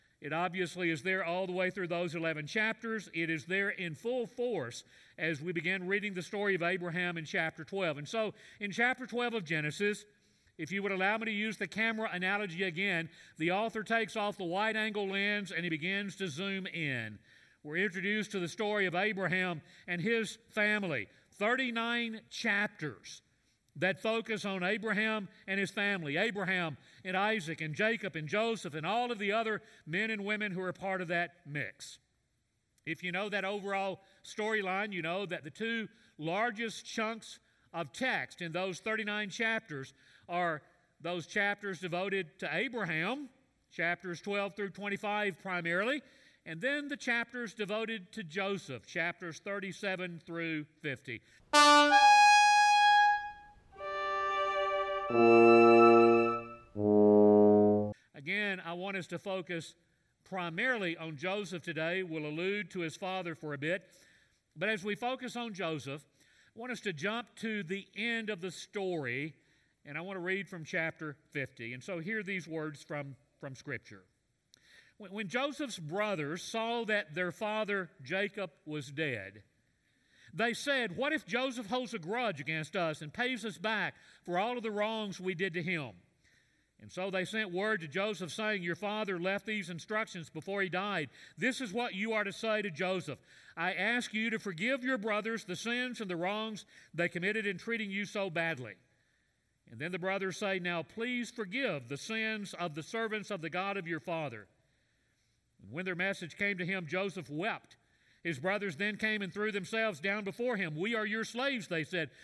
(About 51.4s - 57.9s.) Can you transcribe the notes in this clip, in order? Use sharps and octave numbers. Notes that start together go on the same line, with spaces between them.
D4
G#5
G4 D5
A#2 D5 E6
G#2